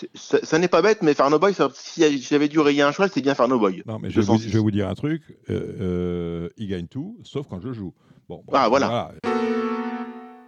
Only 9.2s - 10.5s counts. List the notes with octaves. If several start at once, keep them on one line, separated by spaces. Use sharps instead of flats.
A#3 B3 F#4 A4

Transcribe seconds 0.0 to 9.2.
Ça, n'est pas bête, mais Farno Boy, si j'avais dû rayer un cheval, c'est bien Farno Boy. Non, mais je, vais vous dire un truc euh, il gagne tout, sauf quand je joue ah, voilà.